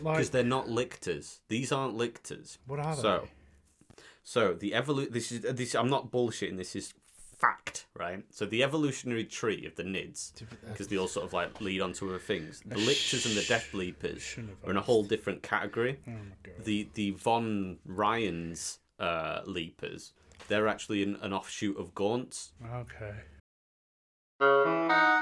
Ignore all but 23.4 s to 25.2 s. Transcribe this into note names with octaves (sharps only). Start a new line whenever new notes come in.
C#3
E3
D#4 F#5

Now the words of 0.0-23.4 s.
like? Because they're not lictors. These aren't lictors. What are So, they? so so the evolu- This is this. I'm not bullshitting. This is fact, right? So the evolutionary tree of the nids, because they all sort of like lead onto other things. The lictors and the death leapers are in a whole different category. Oh my god. The the von Ryan's uh, leapers, they're actually an, an offshoot of gaunts. Okay,